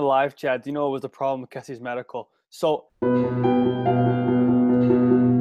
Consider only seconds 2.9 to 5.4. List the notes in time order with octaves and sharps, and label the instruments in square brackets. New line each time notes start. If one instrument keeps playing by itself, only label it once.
[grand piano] B2 B4
B2
B2 G5
B2
B2 F5
B2
B2
B2
B2
B2
B2